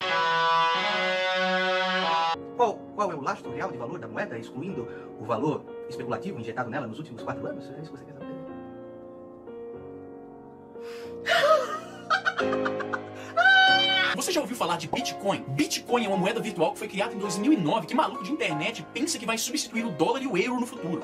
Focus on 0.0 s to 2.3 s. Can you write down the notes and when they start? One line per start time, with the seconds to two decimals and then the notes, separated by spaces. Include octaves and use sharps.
0.02 F#3
0.09 E3
0.74 F#3
0.82 G#3
0.91 F#3
2.03 E3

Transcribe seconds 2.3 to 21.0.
Qual, qual é o lastro real de valor da moeda, excluindo o valor especulativo injetado nela nos últimos quatro anos? É isso que você quer saber? Você já ouviu falar de Bitcoin? Bitcoin é uma moeda virtual que foi criada em 2009. Que maluco de internet pensa que vai substituir o dólar e o euro no futuro.